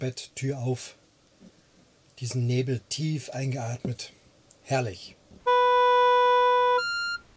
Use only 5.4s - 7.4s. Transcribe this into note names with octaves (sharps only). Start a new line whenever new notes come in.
B4
F6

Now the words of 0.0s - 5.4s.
Bett, Tür auf, diesen Nebel tief eingeatmet. Herrlich.